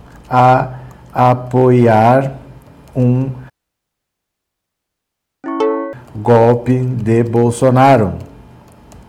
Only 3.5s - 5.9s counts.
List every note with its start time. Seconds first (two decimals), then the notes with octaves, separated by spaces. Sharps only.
5.44 C#4 E4 C#6
5.60 A4 C#5 B6